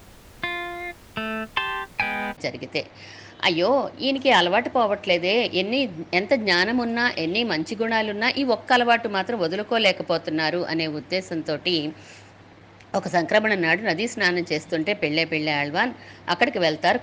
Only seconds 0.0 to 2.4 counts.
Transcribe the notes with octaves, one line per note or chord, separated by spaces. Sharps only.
F4
A3
G4 A5 C6
G#3 B3 G5 G#5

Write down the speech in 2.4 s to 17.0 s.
జరిగితే. అయ్యో ఈయనకి అలవాటు పోవట్లేదే. ఎన్ని ఎంత జ్ఞానం ఉన్నా ఎన్ని మంచి గుణాలున్నా ఈ ఒక్క అలవాటు మాత్రం వదులుకోలేకపోతున్నారు అనే ఉద్దేశంతో ఒక సంక్రమణ నాడు నదీ స్నానం చేస్తుంటే పెళ్ళే పెళ్ళే ఆళ్వాన్ అక్కడికి వెళ్తారు